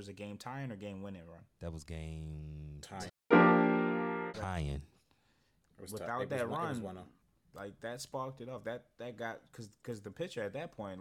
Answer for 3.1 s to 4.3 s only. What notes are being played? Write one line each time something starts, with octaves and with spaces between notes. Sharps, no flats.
F3 A#3 D4 G4 A#4